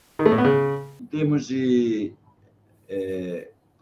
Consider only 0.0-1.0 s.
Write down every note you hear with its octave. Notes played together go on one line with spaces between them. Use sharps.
D#3
A3
A2
B3
C#3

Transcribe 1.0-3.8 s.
termos de. É,